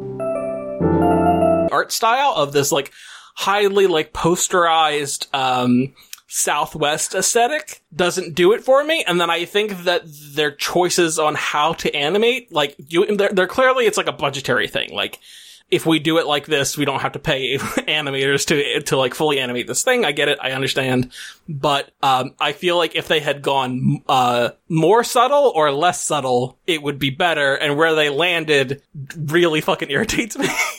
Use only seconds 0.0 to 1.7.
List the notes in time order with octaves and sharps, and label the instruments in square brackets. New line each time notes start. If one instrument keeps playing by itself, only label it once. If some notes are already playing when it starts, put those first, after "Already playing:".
Already playing: [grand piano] C3 G3 D4 G4
[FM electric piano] E5
D5
[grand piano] F2 E3 G3 D4 A4
[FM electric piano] F5
E5
F5
E5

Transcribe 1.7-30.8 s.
art style of this, like, highly, like, posterized, um, Southwest aesthetic doesn't do it for me. And then I think that their choices on how to animate, like, you, they're, they're clearly, it's like a budgetary thing. Like, if we do it like this, we don't have to pay animators to to like fully animate this thing. I get it, I understand, but um, I feel like if they had gone uh, more subtle or less subtle, it would be better. And where they landed really fucking irritates me.